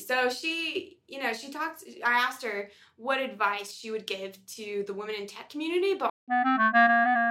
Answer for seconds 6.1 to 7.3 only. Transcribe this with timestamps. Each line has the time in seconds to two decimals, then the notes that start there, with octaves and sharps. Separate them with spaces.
6.30 B3
6.44 C4
6.58 A3
6.73 A#3
6.88 A#3
7.05 B3
7.15 A#3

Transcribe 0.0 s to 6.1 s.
So she, you know, she talked. I asked her what advice she would give to the women in tech community, but